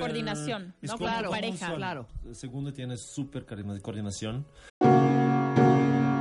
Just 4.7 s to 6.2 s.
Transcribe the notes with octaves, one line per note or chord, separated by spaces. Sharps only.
C#3 A#3 F#4
C#3 A#3 F#4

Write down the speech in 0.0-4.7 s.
coordinación, es ¿no? como pareja. funciona. Claro. El segundo tiene súper coordina- coordinación